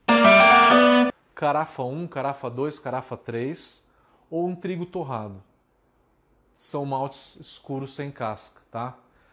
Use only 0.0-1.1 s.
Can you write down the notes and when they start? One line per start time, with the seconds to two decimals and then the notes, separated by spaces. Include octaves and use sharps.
0.09 A#3 D5
0.24 G3 E5
0.40 A#3 G5
0.50 F#5
0.71 B3 D5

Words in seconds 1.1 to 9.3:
Carafa 1, carafa 2, carafa 3 ou um trigo torrado. São maltes escuros sem casca, tá?